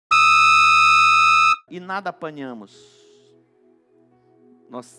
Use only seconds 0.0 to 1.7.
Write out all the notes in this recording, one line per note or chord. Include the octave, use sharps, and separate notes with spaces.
D#6 E6